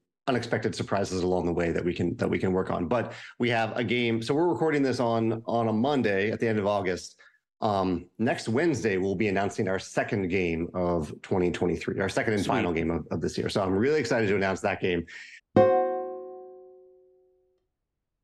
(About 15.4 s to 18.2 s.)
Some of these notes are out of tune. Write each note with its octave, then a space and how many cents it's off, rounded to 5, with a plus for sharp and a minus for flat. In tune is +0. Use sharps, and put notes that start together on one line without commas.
F#4 +0 C5 +10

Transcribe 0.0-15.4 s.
unexpected surprises along the way that we can that we can work on but we have a game so we're recording this on on a monday at the end of august um, next Wednesday, we'll be announcing our second game of 2023, our second and Sweet. final game of, of, this year. So I'm really excited to announce that game.